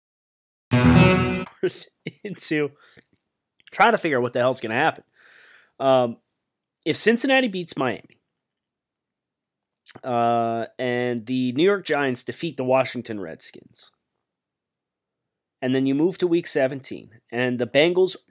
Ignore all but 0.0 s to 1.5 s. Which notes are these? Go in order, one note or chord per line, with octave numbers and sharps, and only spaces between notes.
B2
E2
F#3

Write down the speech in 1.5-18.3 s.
hours into trying to figure out what the hell's going to happen. Um, if Cincinnati beats Miami, uh, and the New York Giants defeat the Washington Redskins, and then you move to Week 17, and the Bengals